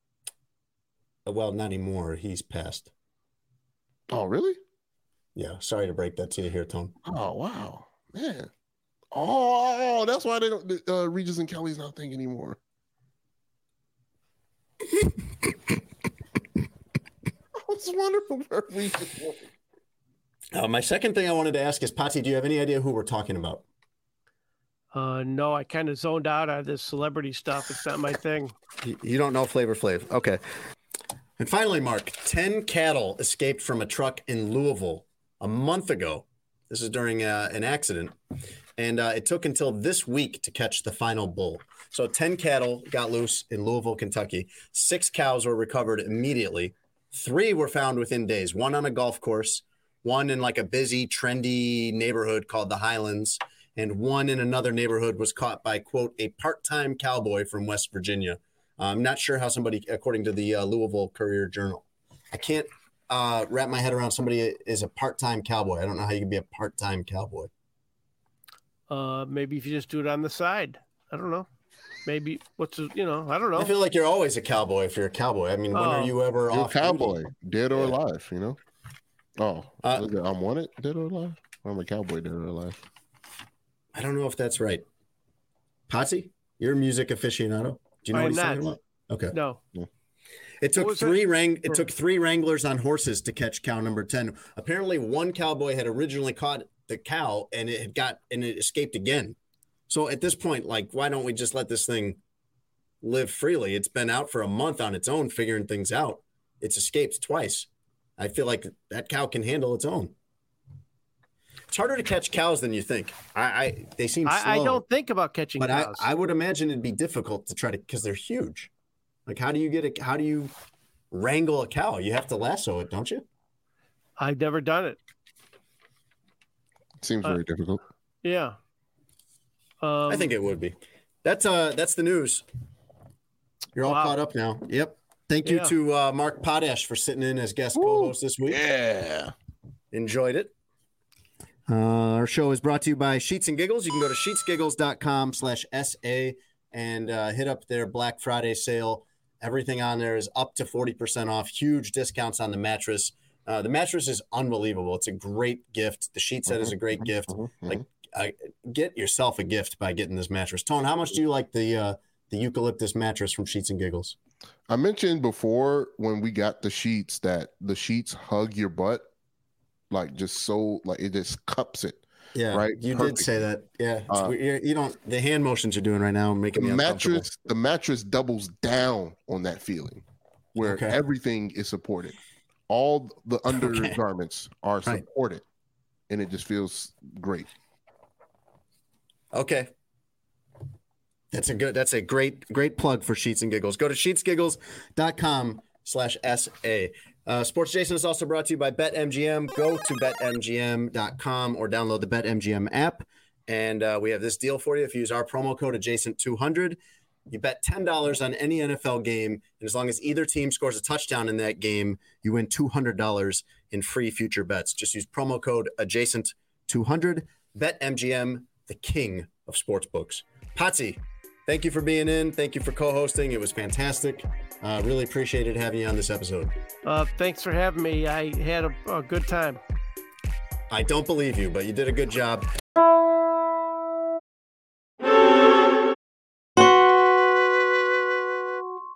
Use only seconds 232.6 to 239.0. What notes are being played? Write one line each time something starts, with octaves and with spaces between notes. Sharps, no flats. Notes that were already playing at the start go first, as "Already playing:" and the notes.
E4
C4 C#4 F#4 G4 A4 C#5
F#4 B4 F#5 C6 C#6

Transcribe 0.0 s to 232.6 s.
Well, not anymore. He's passed. Oh, really? Yeah. Sorry to break that to you here, Tom. Oh, wow, man. Oh, that's why they don't. Uh, Regis and Kelly's not thing anymore. I was wondering where Regis was. Uh, my second thing I wanted to ask is, Potsy, do you have any idea who we're talking about? Uh, no, I kind of zoned out on this celebrity stuff. It's not my thing. You you don't know Flavor Flav. Okay. And finally, Mark, 10 cattle escaped from a truck in Louisville a month ago. This is during uh, an accident. And uh, it took until this week to catch the final bull. So 10 cattle got loose in Louisville, Kentucky. Six cows were recovered immediately. Three were found within days one on a golf course, one in like a busy, trendy neighborhood called the Highlands, and one in another neighborhood was caught by, quote, a part time cowboy from West Virginia. I'm not sure how somebody, according to the uh, Louisville Courier Journal, I can't uh, wrap my head around somebody is a part time cowboy. I don't know how you can be a part time cowboy. Uh, maybe if you just do it on the side. I don't know. Maybe what's the- you know I don't know. I feel like you're always a cowboy if you're a cowboy. I mean, when are Oh. you ever You're a off? duty? cowboy, dead or alive. You know. Oh, Uh, I'm wanted, dead or alive. I'm a cowboy, dead or alive. I don't know if that's right. Potsy, you're a music aficionado. Do you know I what am he's talking about? Okay. no. It took three it? wrang- it took three wranglers on horses to catch cow number 10. Apparently one cowboy had originally caught the cow and it had got and it escaped again. So at this point like why don't we just let this thing live freely? It's been out for a month on its own figuring things out. it's escaped twice. I feel like that cow can handle its own. It's harder to catch cows than you think. I, I they seem slow, I, I don't think about catching but I. I would imagine it'd be difficult to try to because they're huge. Like, how do you get a how do you wrangle a cow? You have to lasso it, don't you? I've never done it. Seems very difficult. Yeah. Um, I think it would be. That's uh that's the news. You're all Wow. caught up now. Yep. Thank you Yeah. to uh, Mark Potash for sitting in as guest co-host this week. Yeah. Enjoyed it. Uh, our show is brought to you by Sheets and Giggles. You can go to sheetsgiggles.com slash SA and uh, hit up their Black Friday sale. Everything on there is up to 40% off. Huge discounts on the mattress. Uh, the mattress is unbelievable. It's a great gift. The sheet set is a great gift. Like, uh, get yourself a gift by getting this mattress. Tone, how much do you like the uh, the eucalyptus mattress from Sheets and Giggles? I mentioned before when we got the sheets that the sheets hug your butt, like just so like it just cups it. Yeah, Right, You perfect. did say that. Yeah, Uh, you don't. The hand motions you're doing right now are making The me mattress, the mattress doubles down on that feeling, where Okay. everything is supported. All the undergarments are Right. supported, and it just feels great. Okay. That's a good that's a great great plug for Sheets and Giggles. Go to sheetsgiggles.com slash SA. Uh, Sports Adjacent is also brought to you by BetMGM. Go to betmgm.com or download the BetMGM app. And uh, we have this deal for you. If you use our promo code adjacent200, you bet $10 on any NFL game. And as long as either team scores a touchdown in that game, you win $200 in free future bets. Just use promo code adjacent200. BetMGM, the king of sportsbooks. Potsy, thank you for being in. Thank you for co hosting. It was fantastic. Uh, really appreciated having you on this episode. uh, thanks for having me. I had a, a good time. I don't believe you, but you did a good job.